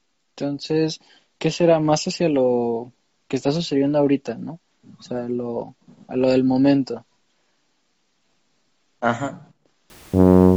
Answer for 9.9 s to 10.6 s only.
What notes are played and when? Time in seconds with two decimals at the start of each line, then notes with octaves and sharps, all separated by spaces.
10.14 F#2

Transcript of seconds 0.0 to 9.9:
Entonces, ¿qué será más hacia lo que está sucediendo ahorita, ¿no? O sea, lo, a lo del momento. Ajá.